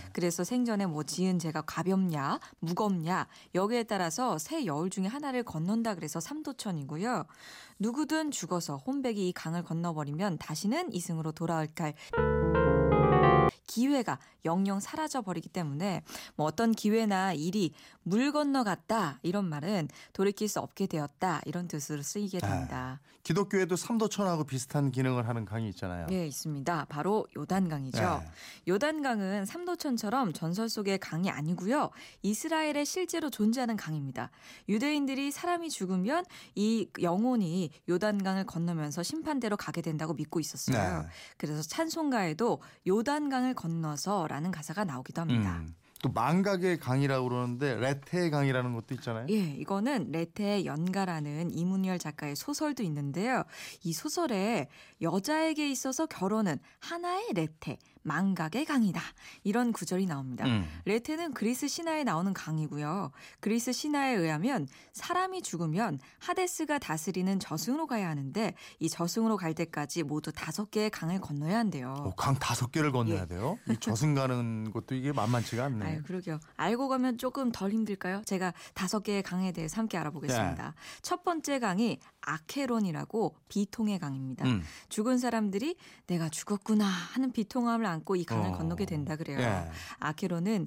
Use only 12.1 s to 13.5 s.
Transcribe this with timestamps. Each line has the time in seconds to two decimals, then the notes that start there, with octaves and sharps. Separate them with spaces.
12.13 A#4
12.17 D2 A4 B4
12.42 E3
12.55 A#4 C5
12.66 C#3
12.92 D2 G#4
13.03 G4
13.12 D2 F#4
13.23 F4 G4